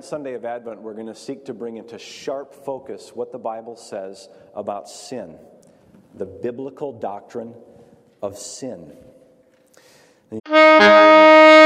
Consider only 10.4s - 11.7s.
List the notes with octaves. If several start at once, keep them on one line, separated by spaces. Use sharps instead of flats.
D#4
G#3 D#4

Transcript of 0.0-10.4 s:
Sunday of Advent, we're going to seek to bring into sharp focus what the Bible says about sin, the biblical doctrine of sin. And